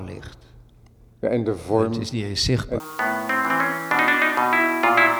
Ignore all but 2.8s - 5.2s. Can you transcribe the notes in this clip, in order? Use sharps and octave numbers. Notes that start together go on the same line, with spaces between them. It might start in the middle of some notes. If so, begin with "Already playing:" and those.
Already playing: D#3
A2 B3
C4
E3
C4
C#4
B2 D4
D#4
D4
D#4
B2
E4
A#2 F4
E4